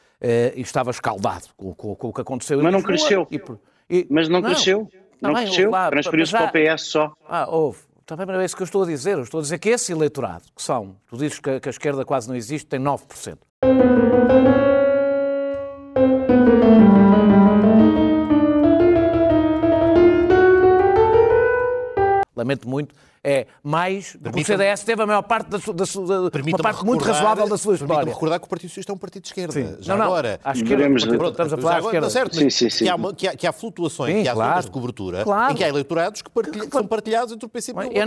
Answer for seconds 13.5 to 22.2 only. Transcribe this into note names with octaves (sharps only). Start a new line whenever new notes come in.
C4
B3
A#3
B3
C4
C#4
C4
B3
A#3
A3
G3
G3
G#3
G3
G#3
A3
D#4
D#4
D4
E4
F4
E4
E4
D#4
E4
D#4
E4
F4
F#4
F#4
G4
A4
A#4
B4
G4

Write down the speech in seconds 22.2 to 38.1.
Lamento muito, é mais do que o CDS teve a maior parte da, da, da uma parte muito razoável da sua história. recordar que o Partido Socialista é um partido de esquerda. Sim. Já não, agora, à esquerda, pronto, estamos a falar à esquerda. Certo, sim, sim, sim. Que, há uma, que, há, que, há, flutuações, sim, que há claro. zonas de cobertura, claro. em que há eleitorados que, partilha, que são partilhados entre o PCP e o Eu